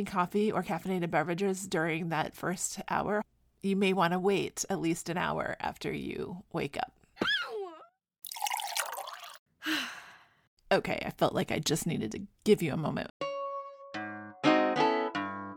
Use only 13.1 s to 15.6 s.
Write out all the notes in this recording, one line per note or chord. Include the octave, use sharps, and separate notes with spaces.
C#5
G#2
G#3 C4 D4 D#4 F#4 D#5
B3 C#4 E4 A4
G2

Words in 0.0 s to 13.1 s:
coffee or caffeinated beverages during that first hour, you may want to wait at least an hour after you wake up. Okay, I felt like I just needed to give you a moment